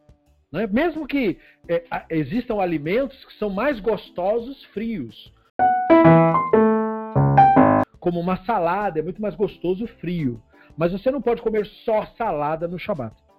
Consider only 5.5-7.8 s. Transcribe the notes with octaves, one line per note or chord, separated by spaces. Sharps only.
F#5
E4
E3
C6
A3
C#2
G5
G#1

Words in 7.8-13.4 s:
como uma salada, é muito mais gostoso frio. Mas você não pode comer só salada no Shabat.